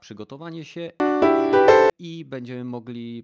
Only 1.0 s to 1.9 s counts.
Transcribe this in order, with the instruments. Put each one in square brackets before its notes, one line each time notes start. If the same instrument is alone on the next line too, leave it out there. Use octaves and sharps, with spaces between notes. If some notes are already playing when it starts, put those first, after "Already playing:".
Already playing: [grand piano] D4 F#4
E4 G4
G4 B4
A4 C5